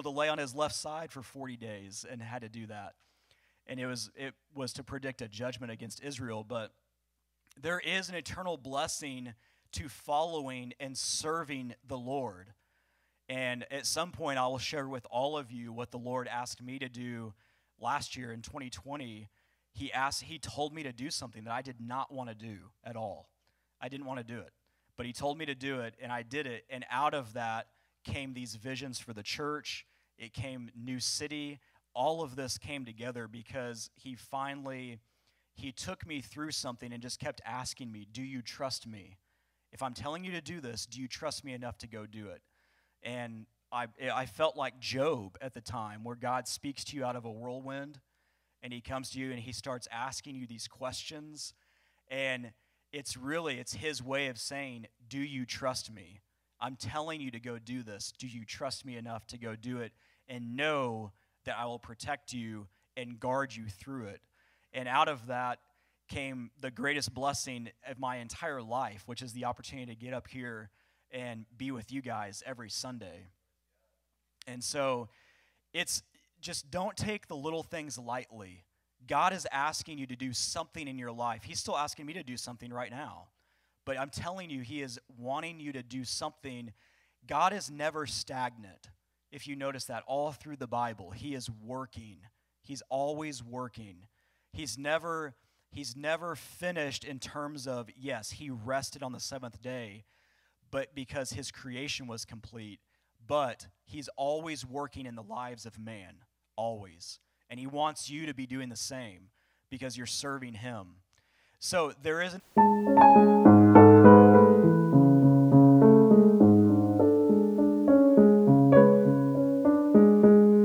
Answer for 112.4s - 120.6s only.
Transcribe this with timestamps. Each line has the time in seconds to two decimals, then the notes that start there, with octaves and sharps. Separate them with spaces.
112.56 G#3 A5
112.87 C#4
112.97 A5
113.01 G#5
113.16 G#3
113.45 G#2
113.75 G#2 A4
114.04 G#3 B4
114.34 A3 B4
114.63 E3
114.93 C#3
115.22 C#3
115.52 C#3
115.82 A3
116.11 G#3
116.40 G#2
116.69 D4
116.99 D4 A4
117.29 G#3
117.58 D4
117.88 C#4
118.17 G#3
118.47 C#3
118.72 C#5
118.76 G#3 B4
119.05 C#3
119.35 C#4
119.65 D4
119.94 G#3
120.23 G#3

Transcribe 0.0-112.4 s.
to lay on his left side for 40 days and had to do that. And it was, it was to predict a judgment against Israel. But there is an eternal blessing to following and serving the Lord. And at some point, I will share with all of you what the Lord asked me to do last year in 2020. He asked, He told me to do something that I did not want to do at all. I didn't want to do it. But He told me to do it, and I did it. And out of that came these visions for the church. It came New City. All of this came together because He finally he took me through something and just kept asking me, Do you trust me? If I'm telling you to do this, do you trust me enough to go do it? And I, I felt like Job at the time, where God speaks to you out of a whirlwind and he comes to you and he starts asking you these questions. And it's really it's his way of saying do you trust me? I'm telling you to go do this. Do you trust me enough to go do it? And know that i will protect you and guard you through it and out of that came the greatest blessing of my entire life which is the opportunity to get up here and be with you guys every sunday and so it's just don't take the little things lightly. God is asking you to do something in your life. He's still asking me to do something right now. But I'm telling you, He is wanting you to do something. God is never stagnant. If you notice that all through the Bible, He is working. He's always working. He's never he's never finished in terms of yes, he rested on the seventh day, but because his creation was complete, but he's always working in the lives of man always. And He wants you to be doing the same because you're serving Him. So there is an